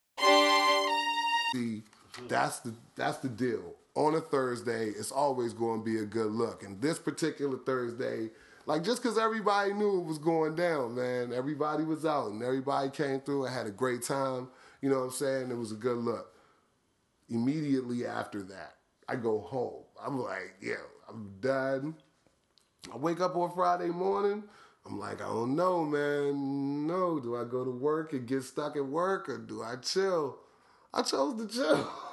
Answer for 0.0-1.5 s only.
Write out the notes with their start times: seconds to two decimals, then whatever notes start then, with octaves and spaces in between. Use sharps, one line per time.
0.22 D4 G4 C6
0.92 A#5